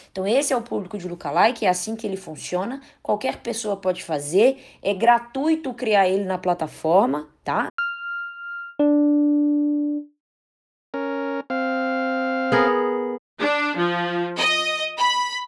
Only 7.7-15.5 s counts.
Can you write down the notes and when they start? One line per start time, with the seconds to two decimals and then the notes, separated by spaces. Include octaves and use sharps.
7.78 F6
8.79 D4
10.94 C#4 A#4
11.50 C4 F5
12.52 B3 G#4 A#4
13.39 D4
13.76 F3
14.37 D#5
14.98 B5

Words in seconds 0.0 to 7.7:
Então esse é o público de lookalike, é assim que ele funciona. Qualquer pessoa pode fazer, é gratuito criar ele na plataforma, tá?